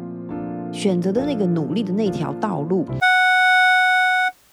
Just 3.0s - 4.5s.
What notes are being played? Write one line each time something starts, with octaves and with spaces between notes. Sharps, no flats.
F#5